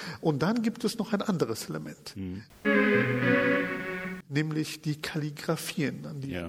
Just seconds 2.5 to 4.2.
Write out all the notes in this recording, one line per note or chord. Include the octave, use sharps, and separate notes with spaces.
G#3 C#4
C4
B3
B2 C4
F#3 B3 C#4
F#3
F#3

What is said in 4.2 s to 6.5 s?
nämlich die Kalligraphien an diesem ja.